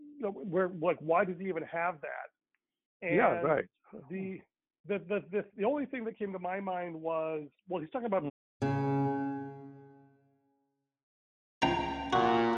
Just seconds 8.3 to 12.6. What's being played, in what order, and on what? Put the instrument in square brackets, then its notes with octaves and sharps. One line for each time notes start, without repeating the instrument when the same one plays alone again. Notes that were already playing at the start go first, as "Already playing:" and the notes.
[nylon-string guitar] C#3
[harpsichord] C#2 G5 A#5
[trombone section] A#2 [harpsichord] F#4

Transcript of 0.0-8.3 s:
where like why does he even have that? And yeah, right. The the, the the the only thing that came to my mind was well he's talking about Mm.